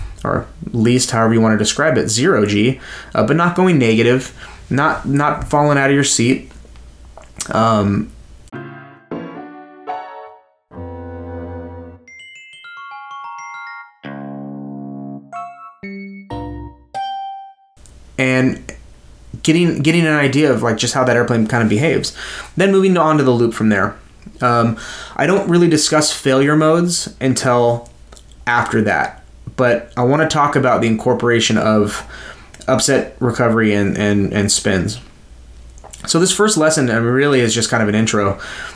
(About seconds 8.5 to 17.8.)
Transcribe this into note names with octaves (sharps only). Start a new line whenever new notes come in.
A2 C#3 F4 G6
E3 F3 A#3 B3 C#4 E4
D4 F#4
A4 C#5 D#5 F#5 A5 A#5
F2 B3
C7
F#7
E7
G7
F6
C#6
G#5
C#6
A#5
C7
F6
A#6
C#2
F5 C#6 E6
G3 C#7
C2 A2 D4 F4 B4 A#5
G5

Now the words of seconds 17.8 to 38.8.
and getting getting an idea of like just how that airplane kind of behaves. Then moving on to the loop from there. Um, I don't really discuss failure modes until after that, but I want to talk about the incorporation of upset recovery and, and, and spins. So this first lesson I mean, really is just kind of an intro